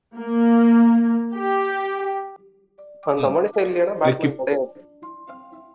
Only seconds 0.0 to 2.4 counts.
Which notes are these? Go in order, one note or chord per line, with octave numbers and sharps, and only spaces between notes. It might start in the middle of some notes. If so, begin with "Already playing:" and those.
A#3
G4